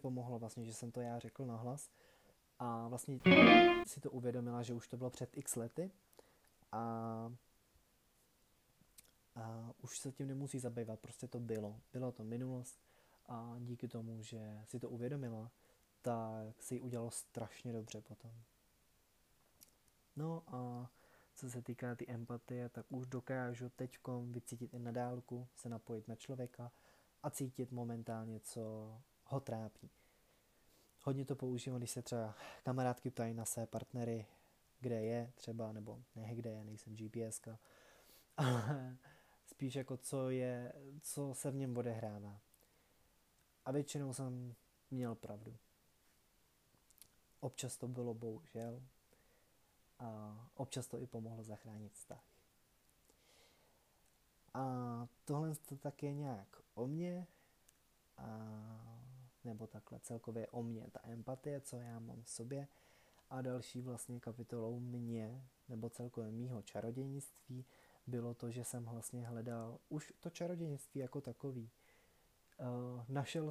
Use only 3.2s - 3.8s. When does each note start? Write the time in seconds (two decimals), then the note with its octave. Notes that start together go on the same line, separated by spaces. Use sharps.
3.26 F#3
3.31 C#4
3.36 D#4
3.42 A#3
3.47 F4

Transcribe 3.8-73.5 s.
si to uvědomila, že už to bylo před x lety a, a už se tím nemusí zabývat, prostě to bylo. Bylo to minulost a díky tomu, že si to uvědomila, tak si ji udělalo strašně dobře potom. No a co se týká ty empatie, tak už dokážu teď vycítit i na dálku, se napojit na člověka a cítit momentálně, co ho trápí. Hodně to používám, když se třeba kamarádky ptají na své partnery, kde je třeba, nebo ne kde je, nejsem GPS, ale spíš jako co je, co se v něm odehrává. A většinou jsem měl pravdu. Občas to bylo bohužel a občas to i pomohlo zachránit vztah. A tohle to tak je nějak o mně, a, nebo takhle celkově o mně, ta empatie, co já mám v sobě. A další vlastně kapitolou mě, nebo celkově mýho čarodějnictví, bylo to, že jsem vlastně hledal už to čarodějnictví jako takový. Uh, našel